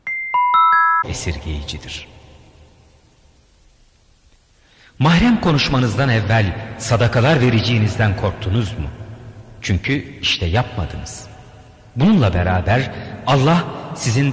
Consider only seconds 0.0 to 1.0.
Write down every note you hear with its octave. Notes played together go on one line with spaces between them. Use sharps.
C7
B5
E6
G#6